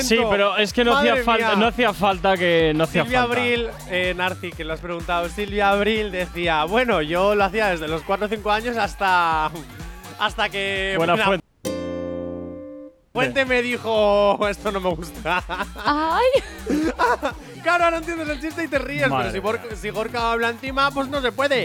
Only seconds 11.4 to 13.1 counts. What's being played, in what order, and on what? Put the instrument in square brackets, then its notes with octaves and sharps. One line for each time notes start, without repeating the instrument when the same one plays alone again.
[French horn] F2 [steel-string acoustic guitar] D4 C5